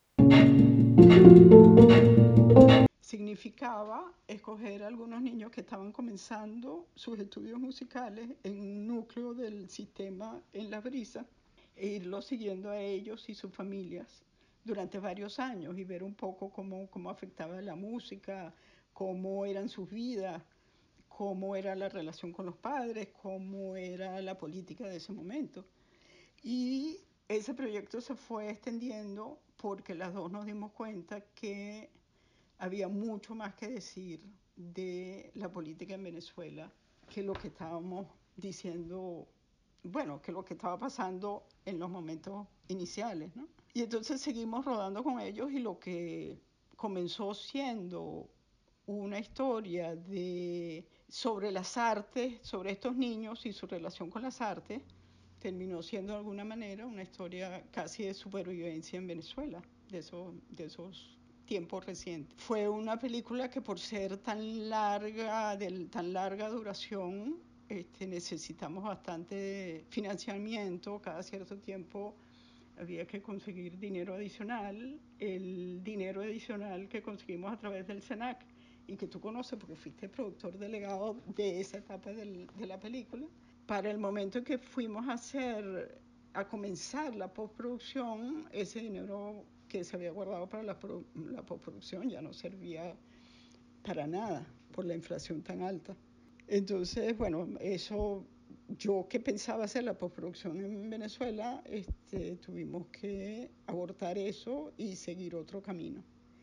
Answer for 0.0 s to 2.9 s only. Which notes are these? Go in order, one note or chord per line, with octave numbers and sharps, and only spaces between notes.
A#2 C#3 C#4
A#2
A#2
A#2
A2 F3 F4
A2 F#4
F3 F4
A2
A3 A4
A2
A#2 A#3 A#4
A#2
A#2
A#2
A#4
A2 C4 C5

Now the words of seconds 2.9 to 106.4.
Significaba escoger a algunos niños que estaban comenzando sus estudios musicales en un núcleo del sistema en la brisa e irlos siguiendo a ellos y sus familias durante varios años y ver un poco cómo, cómo afectaba la música, cómo eran sus vidas, cómo era la relación con los padres, cómo era la política de ese momento. Y ese proyecto se fue extendiendo porque las dos nos dimos cuenta que había mucho más que decir de la política en Venezuela que lo que estábamos diciendo, bueno, que lo que estaba pasando en los momentos iniciales, ¿no? Y entonces seguimos rodando con ellos y lo que comenzó siendo una historia de, sobre las artes, sobre estos niños y su relación con las artes, terminó siendo de alguna manera una historia casi de supervivencia en Venezuela, de esos, de esos tiempos recientes. Fue una película que por ser tan larga, de tan larga duración, este, necesitamos bastante financiamiento, cada cierto tiempo había que conseguir dinero adicional, el dinero adicional que conseguimos a través del SENAC y que tú conoces porque fuiste productor delegado de esa etapa del, de la película. Para el momento en que fuimos a hacer, a comenzar la postproducción, ese dinero que se había guardado para la, la postproducción ya no servía para nada por la inflación tan alta. Entonces, bueno, eso, yo que pensaba hacer la postproducción en Venezuela, este, tuvimos que abortar eso y seguir otro camino